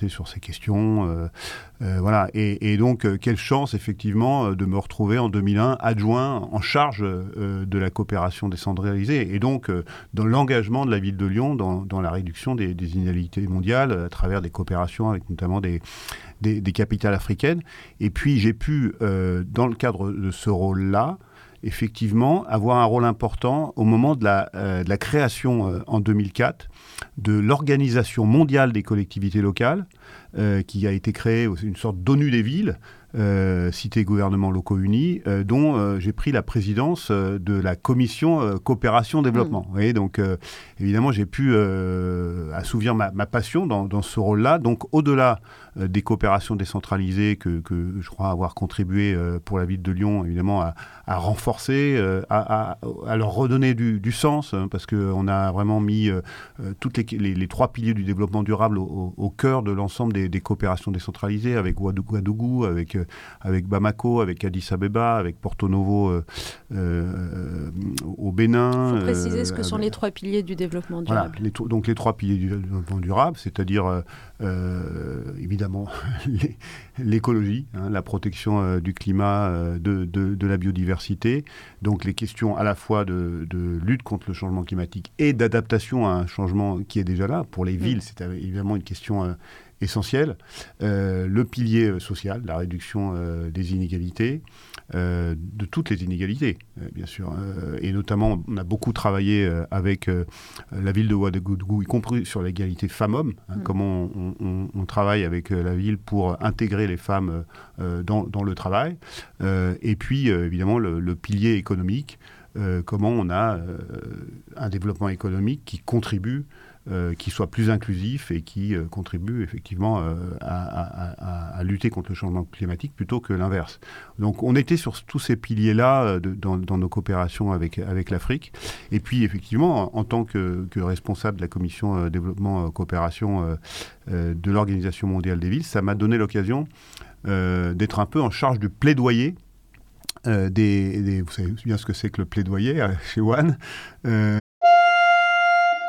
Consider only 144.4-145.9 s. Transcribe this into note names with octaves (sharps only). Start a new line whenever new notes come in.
F5